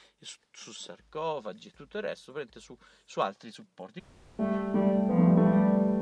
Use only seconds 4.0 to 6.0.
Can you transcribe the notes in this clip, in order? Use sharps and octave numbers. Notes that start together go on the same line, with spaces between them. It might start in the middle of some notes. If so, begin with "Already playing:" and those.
G3 A3
G3 A3
F3 B3
A3
G3
A3
G3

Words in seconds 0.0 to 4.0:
su, su sarcofagi e tutto il resto, su, su altri supporti.